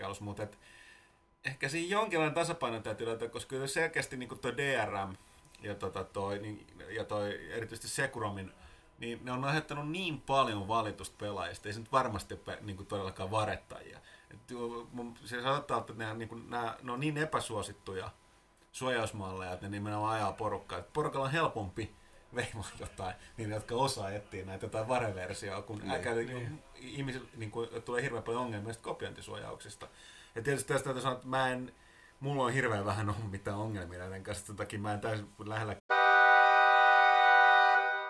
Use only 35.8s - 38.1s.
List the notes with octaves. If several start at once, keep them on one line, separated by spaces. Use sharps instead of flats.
G4 B4 D#5 F#5